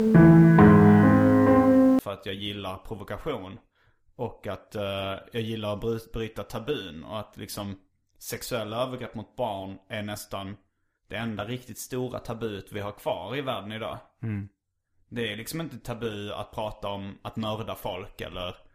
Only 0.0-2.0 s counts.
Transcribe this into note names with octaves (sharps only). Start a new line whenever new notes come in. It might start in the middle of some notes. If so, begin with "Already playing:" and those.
Already playing: A3
E3
G#2
C4
C4